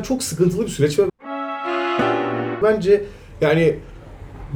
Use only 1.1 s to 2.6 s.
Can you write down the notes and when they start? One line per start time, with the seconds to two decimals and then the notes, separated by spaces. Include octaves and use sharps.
1.23 C#4 E5
1.64 F4 F5 D#6 F#6
1.99 A#2 B3 D4 F#4 G4